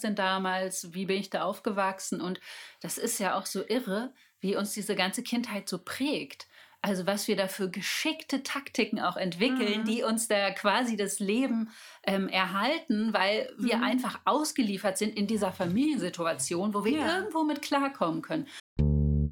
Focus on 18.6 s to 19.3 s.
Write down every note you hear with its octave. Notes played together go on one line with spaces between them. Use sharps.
D2